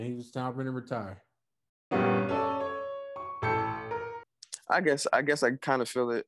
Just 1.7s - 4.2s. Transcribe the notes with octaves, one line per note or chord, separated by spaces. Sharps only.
G2 A#2 G3 A#3 B3 C#4
C#4 A4 D5
C#5
C#6
A1 A4 G6 C#7
A#4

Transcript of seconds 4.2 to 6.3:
I guess I guess I kind of feel it.